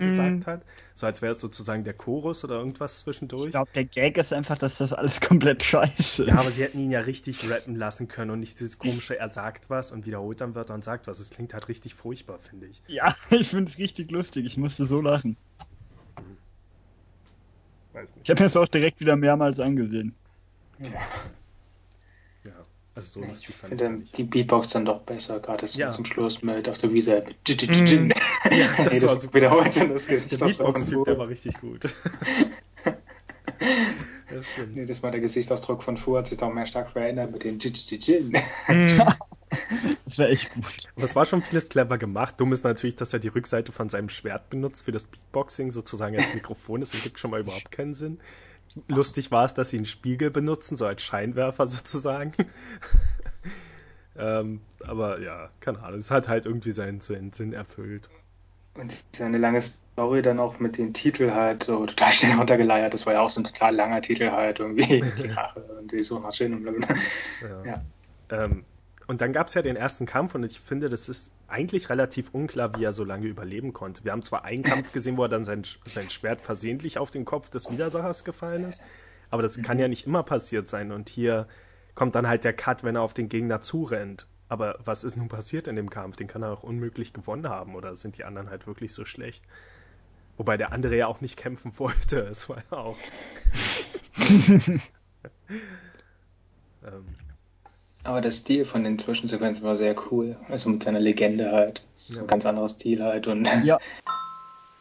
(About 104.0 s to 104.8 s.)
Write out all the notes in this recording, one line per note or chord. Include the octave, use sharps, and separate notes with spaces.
C6 E6